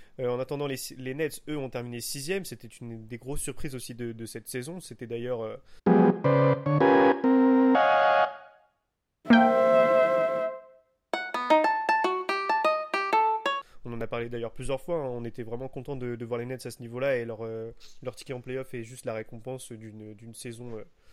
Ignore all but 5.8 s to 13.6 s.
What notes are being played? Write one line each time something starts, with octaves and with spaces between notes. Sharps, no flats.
F3 F#3 G#3 B3 G4 G#4
C#3 B4 C5 D5
D3 C#5
C#4 F4 G4 A#4 B4 G#5
C4 A#4
C#5 D#5 F5 F#5 G#5
A#3 C5 E5 G5
F#5
B3
D#4
A5
A5
F#4
G4
A5
D#5
G4
A4
C#5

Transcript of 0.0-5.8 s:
Euh, en attendant, les, Nets, eux, ont terminé sixième. C'était une des grosses surprises aussi de, de cette saison. C'était d'ailleurs, euh,